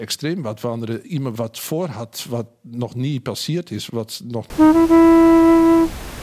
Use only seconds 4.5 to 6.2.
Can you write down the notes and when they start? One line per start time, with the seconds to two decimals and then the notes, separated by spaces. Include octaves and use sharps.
4.58 D#4
4.74 E4
4.89 E4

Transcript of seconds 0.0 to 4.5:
Extremwattwanderer immer was vorhat, was noch nie passiert ist, was noch